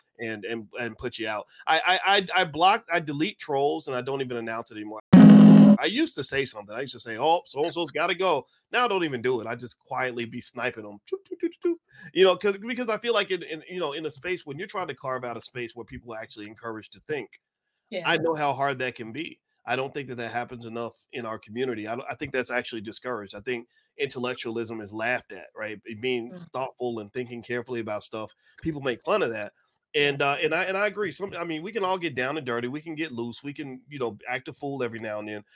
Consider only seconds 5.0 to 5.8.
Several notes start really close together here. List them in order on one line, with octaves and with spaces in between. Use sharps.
F#3 C4 G#3 E3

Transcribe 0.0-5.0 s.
and and and put you out. I I I block, I delete trolls, and I don't even announce it anymore.